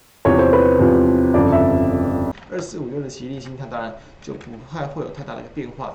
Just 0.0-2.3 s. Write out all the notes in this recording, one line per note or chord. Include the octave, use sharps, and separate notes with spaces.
E2 C3 F3 C#5
C5
B4
E2 C3 F3
G1 F2 C#3 D5
E5